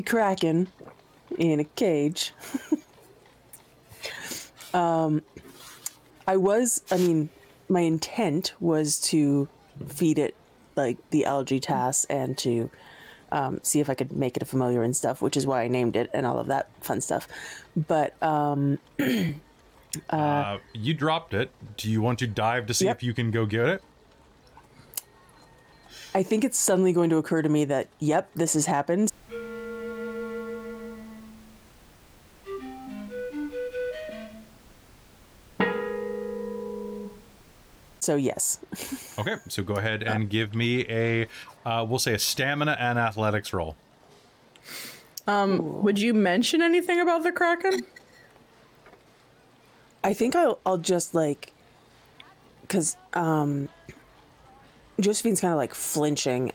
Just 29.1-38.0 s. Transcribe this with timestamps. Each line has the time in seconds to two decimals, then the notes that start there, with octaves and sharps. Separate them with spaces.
29.30 A3 A#4
32.45 G4
32.59 C4
32.88 G#3
33.09 B4
33.31 D4
33.50 B4
33.71 B4
33.92 D#5
34.10 A3
35.60 G#3 G#4 A#4 B4